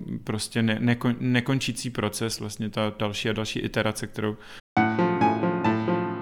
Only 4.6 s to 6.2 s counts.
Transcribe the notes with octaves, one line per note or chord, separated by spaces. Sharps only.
A2 F#5
F3
A2 G#5
F3
A2 A5
F3